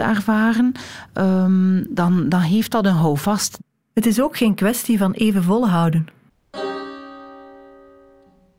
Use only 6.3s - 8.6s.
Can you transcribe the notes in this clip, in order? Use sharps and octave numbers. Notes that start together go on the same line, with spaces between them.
C#4 D#4 G4